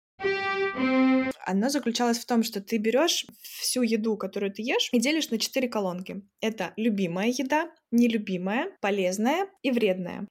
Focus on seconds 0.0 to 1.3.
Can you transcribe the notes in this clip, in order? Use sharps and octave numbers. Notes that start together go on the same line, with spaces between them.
G4
C4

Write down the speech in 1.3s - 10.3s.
Оно заключалось в том, что ты берешь всю еду, которую ты ешь, и делишь на четыре колонки. Это любимая еда, нелюбимая, полезная и вредная.